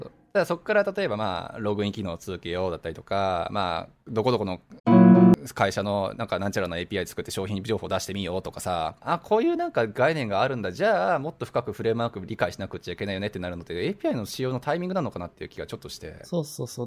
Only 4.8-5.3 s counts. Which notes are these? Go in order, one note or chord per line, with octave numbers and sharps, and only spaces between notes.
A#2 F#3 E4
A#2 F#3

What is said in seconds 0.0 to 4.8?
だからそこから例えばまあログイン機能を続けようだったりとかまあどこどこの